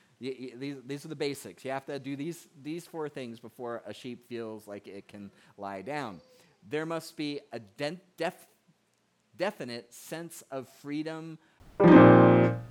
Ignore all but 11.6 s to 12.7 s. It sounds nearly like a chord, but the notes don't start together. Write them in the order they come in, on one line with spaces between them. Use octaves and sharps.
G3 F3 D#4 C4 A#2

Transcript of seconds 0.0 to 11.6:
These, these are the basics. You have to do these, these four things before a sheep feels like it can lie down. There must be a de- def- definite sense of freedom